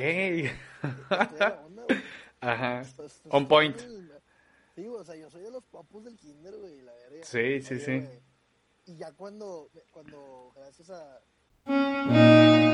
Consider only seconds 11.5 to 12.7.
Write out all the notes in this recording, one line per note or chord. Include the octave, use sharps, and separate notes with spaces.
C#4
A#2 D#4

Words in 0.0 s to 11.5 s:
Estoy a la onda, güey. Ajá. On point. Sí, o sea, yo soy de los papus del kinder, güey, la verga. Sí, sí, sí. Y ya cuando, cuando gracias a